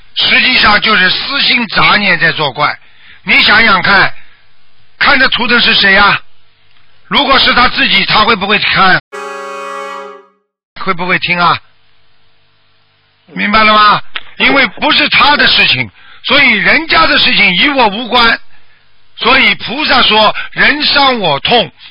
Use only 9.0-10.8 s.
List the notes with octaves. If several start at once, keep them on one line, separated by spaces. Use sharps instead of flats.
G3 C#4 G#4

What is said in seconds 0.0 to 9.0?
实际上就是私心杂念在作怪。你想想看，看这图腾是谁呀？如果是他自己，他会不会看？